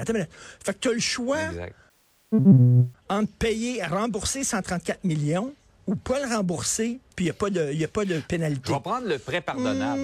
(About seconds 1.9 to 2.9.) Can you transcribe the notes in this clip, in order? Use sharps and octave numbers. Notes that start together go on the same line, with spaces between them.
A3
C3
G3
C3
B2